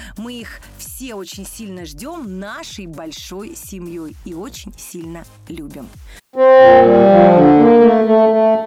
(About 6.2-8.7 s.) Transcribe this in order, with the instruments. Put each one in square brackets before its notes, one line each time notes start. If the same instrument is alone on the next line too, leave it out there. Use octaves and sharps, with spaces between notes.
[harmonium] C4
A#2
G3
F3
D3
A#3
A3
A3
A3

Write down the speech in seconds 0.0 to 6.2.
Мы их все очень сильно ждем нашей большой семьей и очень сильно любим.